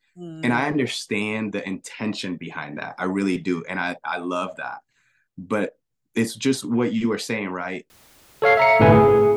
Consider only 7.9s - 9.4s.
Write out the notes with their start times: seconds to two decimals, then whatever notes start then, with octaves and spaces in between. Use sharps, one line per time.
8.42 A4 C#5 F5 C7
8.57 E5 A#5 C#7
8.80 G1 A2 C3 A3 B4 G#5
8.92 G#4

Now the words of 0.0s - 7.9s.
Mm. And I understand the intention behind that. I really do. And I, I love that. But it's just what you were saying, right?